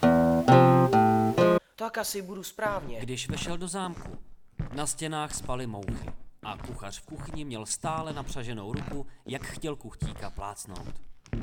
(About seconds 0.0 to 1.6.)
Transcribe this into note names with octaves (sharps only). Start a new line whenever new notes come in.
E2
C3 F3
A2
F3 G#3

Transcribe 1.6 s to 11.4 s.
Tak asi budu správně. Když vešel do zámku, na stěnách spaly mouchy a kuchař v kuchyni měl stále napřaženou ruku, jak chtěl kuchtíka plácnout.